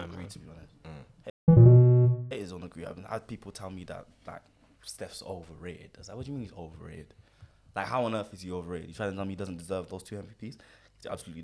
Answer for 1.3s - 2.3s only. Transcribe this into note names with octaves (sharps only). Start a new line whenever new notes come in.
E3
A#2
B2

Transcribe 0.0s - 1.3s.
time. agree, man. to be honest. Mm.